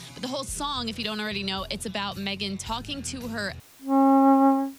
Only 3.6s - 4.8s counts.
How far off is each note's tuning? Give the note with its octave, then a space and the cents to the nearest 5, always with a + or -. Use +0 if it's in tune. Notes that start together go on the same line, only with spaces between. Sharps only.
C#4 -35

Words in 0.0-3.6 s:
But the whole song, if you don't already know, it's about Megan talking to her